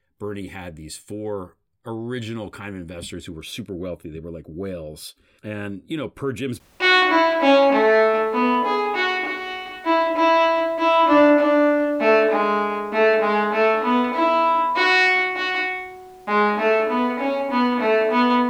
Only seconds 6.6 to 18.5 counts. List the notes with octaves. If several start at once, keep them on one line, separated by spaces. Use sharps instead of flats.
F#4
E4
C#4
A3
B3
G#4
F#4
F#4
E4
E4
E4
D4
D4
A3
G#3
A3
G#3
A3
B3
E4
F#4
F#4
G#3
A3
B3
C#4
B3
A3
B3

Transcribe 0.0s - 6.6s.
Bernie had these four original kind of investors who were super wealthy. They were like whales. And, you know, per Jim's